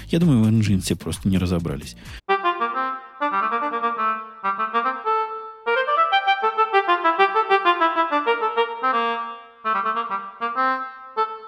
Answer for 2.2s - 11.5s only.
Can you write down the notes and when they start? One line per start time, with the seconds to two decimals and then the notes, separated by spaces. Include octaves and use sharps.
2.29 G4
2.44 F4
2.60 A#3
2.75 C4
3.21 D4
3.32 G3
3.41 A3
3.51 A#3
3.62 D4
3.72 A#3
3.83 A#3
3.98 A3
4.44 G3
4.59 A3
4.74 A#3
4.85 C4
5.05 A4
5.67 A#4
5.76 C5
5.87 D5
5.97 E5
6.12 G5
6.27 G5
6.43 A4
6.58 A4
6.74 G4
6.88 F4
7.04 E4
7.19 G4
7.35 A4
7.50 G4
7.65 F4
7.80 E4
7.96 E4
8.12 D4
8.27 A#4
8.42 A4
8.57 A#4
8.83 C4
8.93 A#3
9.65 A3
9.74 G3
9.85 A3
9.96 A#3
10.10 G3
10.41 A#3
10.56 C4
11.17 A4